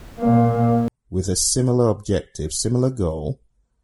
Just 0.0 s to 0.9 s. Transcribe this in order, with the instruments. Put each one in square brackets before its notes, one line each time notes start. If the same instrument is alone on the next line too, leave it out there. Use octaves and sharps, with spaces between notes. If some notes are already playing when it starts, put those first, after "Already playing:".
[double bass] A#2 A#3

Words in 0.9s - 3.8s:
with a similar objective, similar goal,